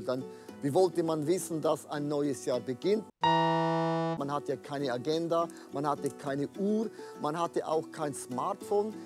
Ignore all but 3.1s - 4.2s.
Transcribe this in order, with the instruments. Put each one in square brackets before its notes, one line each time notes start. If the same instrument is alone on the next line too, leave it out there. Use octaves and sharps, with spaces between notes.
[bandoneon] E3 [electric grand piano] A#5